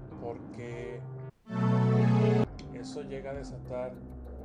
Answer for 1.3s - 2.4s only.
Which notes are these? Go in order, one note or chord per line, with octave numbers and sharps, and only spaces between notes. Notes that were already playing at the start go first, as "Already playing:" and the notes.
B2 F#3 A3 A4
G#4